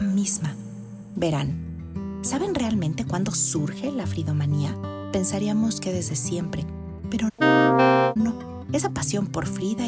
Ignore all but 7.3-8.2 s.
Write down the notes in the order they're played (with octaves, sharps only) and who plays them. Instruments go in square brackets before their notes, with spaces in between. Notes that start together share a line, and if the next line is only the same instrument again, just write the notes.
[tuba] C3 [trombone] A#3 [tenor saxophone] D#4
[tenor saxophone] C4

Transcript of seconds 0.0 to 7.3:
misma. Verán, ¿saben realmente cuándo surge la fridomanía? Pensaríamos que desde siempre, pero